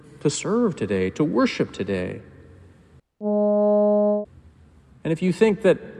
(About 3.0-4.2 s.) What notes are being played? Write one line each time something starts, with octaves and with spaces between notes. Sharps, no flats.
G#3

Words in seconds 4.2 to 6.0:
And if you think that